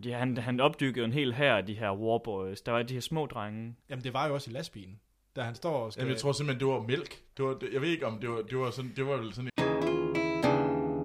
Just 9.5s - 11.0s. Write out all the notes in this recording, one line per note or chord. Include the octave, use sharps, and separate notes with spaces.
D#2 C#3 E3 D#4
E4
F4
E4
D#2 C#3 E3 D4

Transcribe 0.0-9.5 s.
De, han, han opdykkede en hel her af de her warboys. Der var de her små drenge. Jamen, det var jo også i lastbilen, da han står og skal... Jamen, jeg tror simpelthen, det var mælk. Det var, jeg ved ikke, om det var, det var, sådan, det var vel sådan